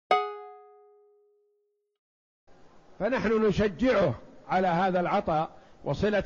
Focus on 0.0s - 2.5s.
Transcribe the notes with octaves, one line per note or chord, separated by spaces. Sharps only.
G#4 F#5